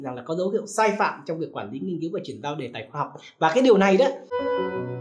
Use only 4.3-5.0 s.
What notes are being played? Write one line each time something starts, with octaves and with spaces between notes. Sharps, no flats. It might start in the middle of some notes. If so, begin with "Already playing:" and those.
Already playing: B4
C#4
F#3
B2